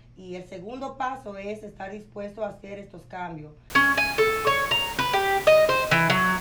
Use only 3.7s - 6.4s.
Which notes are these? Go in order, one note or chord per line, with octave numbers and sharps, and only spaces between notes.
C#4
G#5
A4
C#5
A#5
B4
G4
D#5
C5
E3
F#3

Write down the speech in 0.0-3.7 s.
y el segundo paso es estar dispuesto a hacer estos cambios.